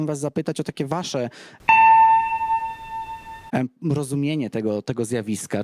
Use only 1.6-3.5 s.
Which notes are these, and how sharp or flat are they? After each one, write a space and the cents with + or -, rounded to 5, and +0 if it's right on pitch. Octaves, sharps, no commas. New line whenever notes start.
A5 +30